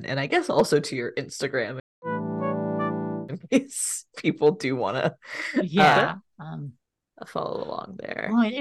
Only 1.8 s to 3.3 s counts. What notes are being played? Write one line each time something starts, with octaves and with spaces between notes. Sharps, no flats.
A2 E3 G3 D4 B4
C#5
D5